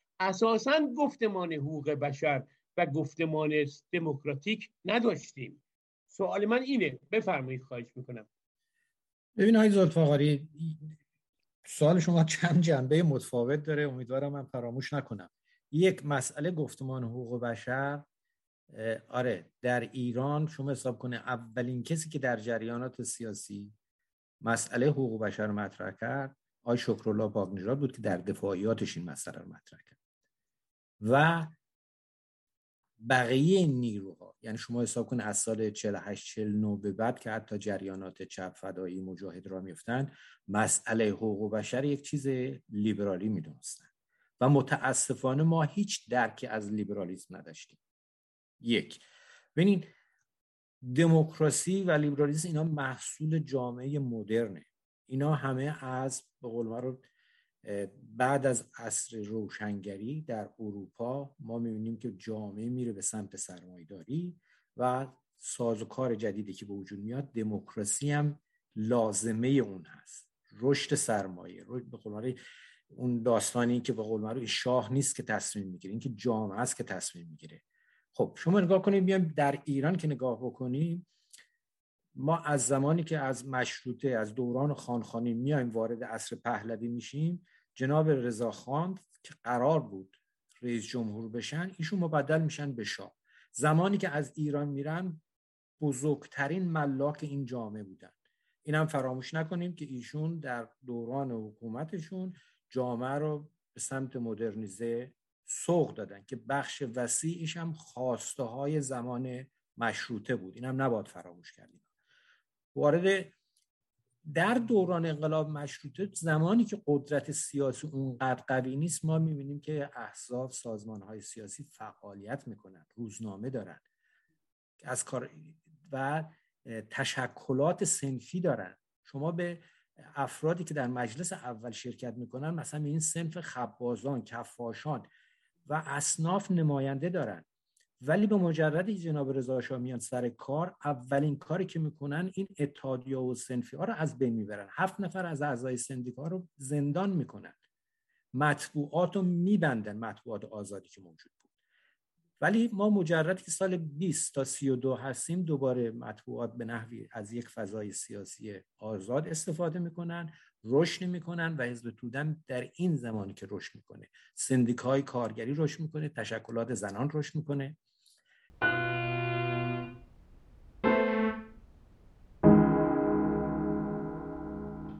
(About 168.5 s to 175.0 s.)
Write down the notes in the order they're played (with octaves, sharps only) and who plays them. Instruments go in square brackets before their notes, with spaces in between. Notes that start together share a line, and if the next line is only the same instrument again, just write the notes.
[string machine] B2 [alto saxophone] F4 [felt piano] F#6
[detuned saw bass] A3 [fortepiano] B3 A4 C5
[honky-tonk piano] C#2 D#3 E3 G#3